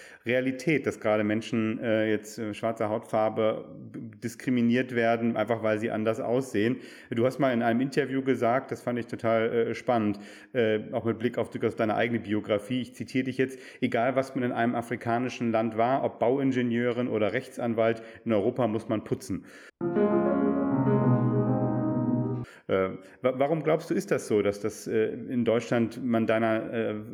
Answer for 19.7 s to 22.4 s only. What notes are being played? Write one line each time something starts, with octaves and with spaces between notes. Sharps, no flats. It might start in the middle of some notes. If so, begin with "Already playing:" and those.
F3
G#3
F3
C#4
G#3
C#4
C3
G#3
B2
D#4
G#3
C4
D#4
D#4
B2
B2
G4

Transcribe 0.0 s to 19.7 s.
Realität, dass gerade Menschen äh, jetzt äh, schwarzer Hautfarbe diskriminiert werden, einfach weil sie anders aussehen. Du hast mal in einem Interview gesagt, das fand ich total äh, spannend, äh, auch mit Blick auf, auf deine eigene Biografie, ich zitiere dich jetzt, egal was man in einem afrikanischen Land war, ob Bauingenieurin oder Rechtsanwalt, in Europa muss man putzen.